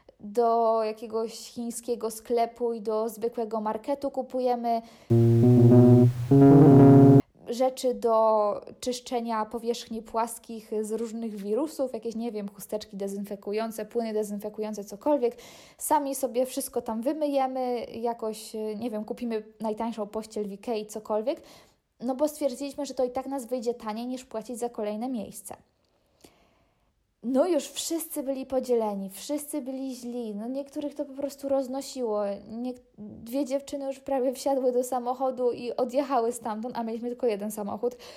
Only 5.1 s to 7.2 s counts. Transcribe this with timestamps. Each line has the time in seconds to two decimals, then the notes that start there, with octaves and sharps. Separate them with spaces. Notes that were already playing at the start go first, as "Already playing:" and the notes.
Already playing: A#2
5.43 B2
5.57 A#2
5.71 B2
6.31 C#3
6.42 C#3
6.51 D#3
6.61 D#3
6.66 C#3
6.71 B2
6.80 C#3